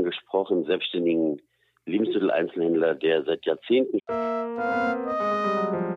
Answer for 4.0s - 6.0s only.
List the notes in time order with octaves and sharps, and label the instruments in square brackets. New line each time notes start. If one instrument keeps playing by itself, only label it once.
[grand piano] A#3 [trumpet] E5
[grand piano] B3 [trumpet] F5
[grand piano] C4
B3
C4
B3
[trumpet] D#5
[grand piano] G#3
G#3
G3
F#3
F3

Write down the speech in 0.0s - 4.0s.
gesprochen, selbstständigen Lebensmitteleinzelhändler, der seit Jahrzehnten